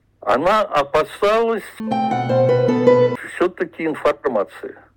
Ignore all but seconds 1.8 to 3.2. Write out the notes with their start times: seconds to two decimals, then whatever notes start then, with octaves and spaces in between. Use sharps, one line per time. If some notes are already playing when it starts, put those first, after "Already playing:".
Already playing: A3
1.91 C4 G5
2.10 B2 F#5
2.29 B2 C5
2.48 B2 B4
2.68 B3 A4
2.87 B2 B4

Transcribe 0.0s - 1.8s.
она опасалась